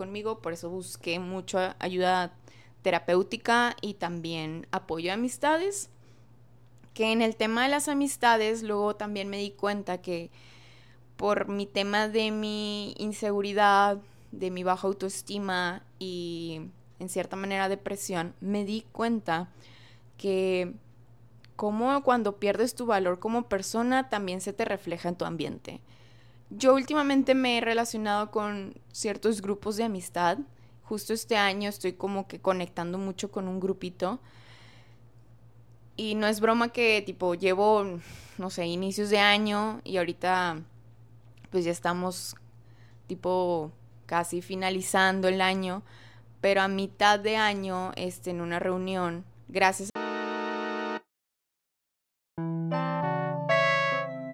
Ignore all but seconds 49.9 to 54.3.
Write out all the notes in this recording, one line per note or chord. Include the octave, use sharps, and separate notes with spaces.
A3 D#4 F#4 A#4
E3
C4 D5 A5
C#3 F#4
C#5 E5 B6
C4